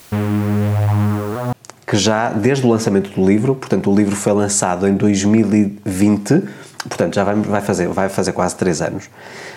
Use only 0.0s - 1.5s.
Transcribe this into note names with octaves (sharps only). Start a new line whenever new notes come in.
G#2
A2
B2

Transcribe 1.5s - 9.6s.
que já, desde o lançamento do livro, portanto, o livro foi lançado em 2020, portanto, já vai, vai, fazer, vai fazer quase 3 anos.